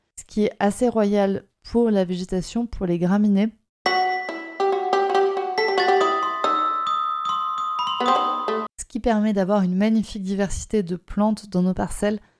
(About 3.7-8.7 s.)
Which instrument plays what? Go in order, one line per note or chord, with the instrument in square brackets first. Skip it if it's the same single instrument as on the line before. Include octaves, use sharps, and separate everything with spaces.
[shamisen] F#4 [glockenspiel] B6
[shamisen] E4
G4
F#4
G4
F#4
G4
F#4
[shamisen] A4 [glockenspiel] B6
[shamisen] G4
[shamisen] F#4 [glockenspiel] A6
[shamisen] G4
[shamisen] E4 [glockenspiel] D#6
[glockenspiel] C6
[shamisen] D#4 [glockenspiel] E6
[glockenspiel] D#6
D#6
C6
D#6
B5
C6
[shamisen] B3
[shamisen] C4 [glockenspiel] D#6
[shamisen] D#4 [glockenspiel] C6
[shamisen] A3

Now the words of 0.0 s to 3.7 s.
ce qui est assez royal pour la végétation, pour les graminées,